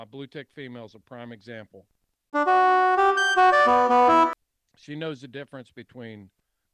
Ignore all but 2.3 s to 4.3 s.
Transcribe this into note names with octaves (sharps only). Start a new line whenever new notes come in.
D4
F#4
G4
G6
F#4
D5
B3
B3
E4